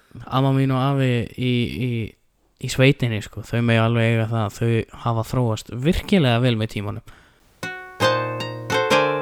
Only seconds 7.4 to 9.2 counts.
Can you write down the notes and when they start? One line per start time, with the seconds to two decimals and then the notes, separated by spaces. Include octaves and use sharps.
7.63 F#4
8.00 A#2 D#4 C5 F#5 A5
8.40 A#5
8.70 F#4 A4 C5
8.90 D3 A#4 C5 D5 E5 G#5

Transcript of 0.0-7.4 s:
amma mín og afi í, í, í sveitinni sko, þau megi alveg eiga það þau hafa þróast virkilega vel með tímanum.